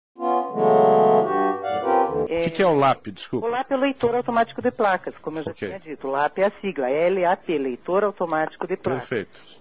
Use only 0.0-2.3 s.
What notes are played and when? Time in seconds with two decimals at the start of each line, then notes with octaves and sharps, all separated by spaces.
0.18 B3 C#4 F4
0.51 C#3 E3 F#3 G#3 A3 B3
1.22 G2 F#4 G4
1.63 F#2 A2 D5 F5 F#5
1.82 C4 C#4 F4 G4 A#4 B4
2.06 D#2 D3 E3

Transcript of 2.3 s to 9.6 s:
É, o que, que, é o LAP? Desculpa. O LAP é o leitor automático de placas, como eu já okay. tinha dito. O LAP é a sigla, é LAP, leitor automático de placas. Perfeito.